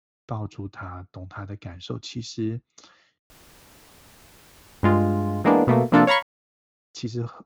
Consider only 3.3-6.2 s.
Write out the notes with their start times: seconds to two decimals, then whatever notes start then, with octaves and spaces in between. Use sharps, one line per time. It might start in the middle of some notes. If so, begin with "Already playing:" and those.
4.83 G2 G#3 F4
5.44 E3 G#3 A#3 B3 D4
5.67 B2 A3 A#3
5.92 C3 F3 A#3 D4 F4 A4
6.07 C#5 F5 A#5 B5 C#6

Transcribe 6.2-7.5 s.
其实